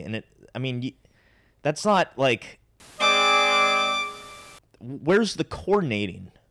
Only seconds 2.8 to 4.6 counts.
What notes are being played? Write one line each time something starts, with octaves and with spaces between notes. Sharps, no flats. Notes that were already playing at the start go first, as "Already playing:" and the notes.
G#3 C4 D5 D6